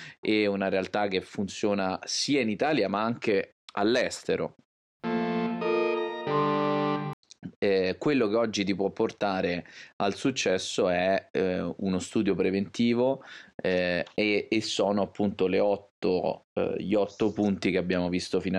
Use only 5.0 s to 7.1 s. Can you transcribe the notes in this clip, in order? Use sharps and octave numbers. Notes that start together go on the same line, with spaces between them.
F3 A3 A#3
A#3 F4 A4 D#5
A#5
D3 G3 A4 C6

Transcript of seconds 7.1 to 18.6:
eh, quello che oggi ti può portare al successo è eh, uno studio preventivo eh, e, e, sono appunto le otto, eh, gli otto punti che abbiamo visto fino